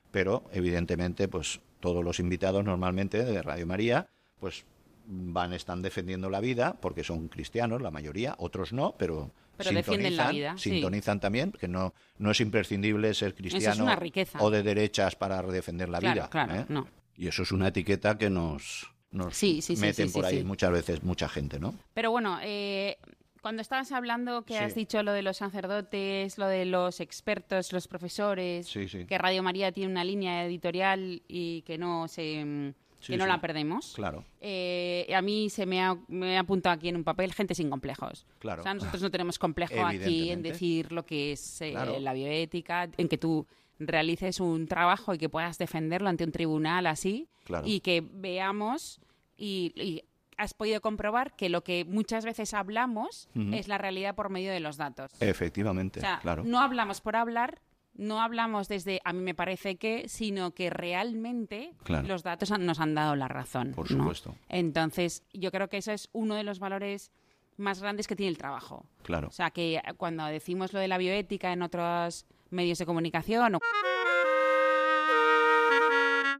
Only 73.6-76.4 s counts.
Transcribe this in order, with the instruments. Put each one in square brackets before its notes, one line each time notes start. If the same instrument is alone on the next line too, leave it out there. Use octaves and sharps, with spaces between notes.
[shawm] A#4
G#4
[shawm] F#4 [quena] C5
[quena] A#4
[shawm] F4 [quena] C#5
[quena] C5
[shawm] D#4
[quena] C5
A#4
[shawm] C#4
D#4
C#4
C#4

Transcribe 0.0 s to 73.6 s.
Pero evidentemente pues todos los invitados normalmente de Radio María pues van están defendiendo la vida porque son cristianos la mayoría otros no pero, Pero defienden la sintonizan- sí. también que no no es imprescindible ser cristiano o de derechas para defender la Claro, vida claro, ¿eh? no. y eso es una etiqueta que nos nos Sí, sí, sí, meten por ahí muchas veces mucha gente no Pero bueno, eh, cuando estabas hablando que Sí. has dicho lo de los sacerdotes, lo de los expertos, los profesores, Sí, sí. que Radio María tiene una línea editorial y que no se mm, que no la perdemos. Claro. Eh, a mí se me ha, me ha apuntado aquí en un papel gente sin complejos. Claro. O sea, nosotros no tenemos complejo aquí en decir lo que es eh, Claro. la bioética, en que tú realices un trabajo y que puedas defenderlo ante un tribunal así Claro. y que veamos y, y has podido comprobar que lo que muchas veces hablamos es la realidad por medio de los datos. efectivamente o sea, claro no hablamos por hablar, no hablamos desde a mí me parece que, sino que realmente Claro. los datos han- nos han dado la razón. Por ¿no? supuesto. Entonces, yo creo que eso es uno de los valores más grandes que tiene el trabajo. Claro. O sea, que cuando decimos lo de la bioética en otros medios de comunicación o